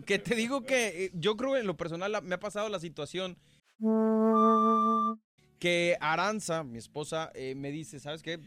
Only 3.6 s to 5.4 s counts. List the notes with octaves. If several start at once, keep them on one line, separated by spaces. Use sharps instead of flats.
A3
D6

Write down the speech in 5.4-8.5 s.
que Aranza, mi esposa, eh, me dice, ¿sabes qué?